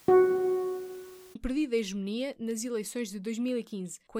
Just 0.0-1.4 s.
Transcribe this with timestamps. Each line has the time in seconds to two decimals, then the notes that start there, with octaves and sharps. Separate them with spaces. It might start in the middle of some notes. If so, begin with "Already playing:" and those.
0.08 F#4